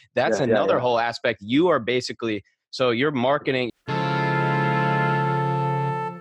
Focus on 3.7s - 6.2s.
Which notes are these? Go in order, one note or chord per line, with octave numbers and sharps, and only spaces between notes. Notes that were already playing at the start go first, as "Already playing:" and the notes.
C#3 F3 G#3 E4 F4 A4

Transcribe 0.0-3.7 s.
that's Yeah, yeah, another yeah. whole aspect. You are basically so you're marketing.